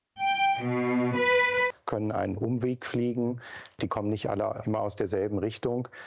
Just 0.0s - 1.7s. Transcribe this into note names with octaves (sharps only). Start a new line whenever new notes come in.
G5
B2
B4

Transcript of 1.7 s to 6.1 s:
können einen Umweg fliegen, die kommen nicht alle immer aus derselben Richtung,